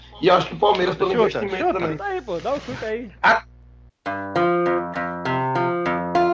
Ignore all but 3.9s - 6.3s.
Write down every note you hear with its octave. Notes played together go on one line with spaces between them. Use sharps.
G2
F3
F2
F2
C3
F3
F2
F4